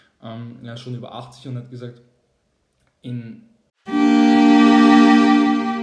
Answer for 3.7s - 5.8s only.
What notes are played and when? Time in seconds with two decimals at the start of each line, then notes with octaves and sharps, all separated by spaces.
3.91 A#3 D4 G4